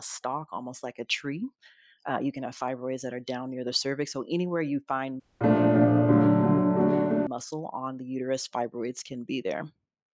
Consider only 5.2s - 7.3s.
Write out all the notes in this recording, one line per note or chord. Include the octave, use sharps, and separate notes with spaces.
A#2 F3 A3 D4
A#2 F3 A3 D4
D3 F#3 A3
D3 F#3 A3
A3 D4 F#4
A3 D4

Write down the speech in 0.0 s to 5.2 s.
stalk, almost like a tree. Uh, you can have fibroids that are down near the cervix. So, anywhere you find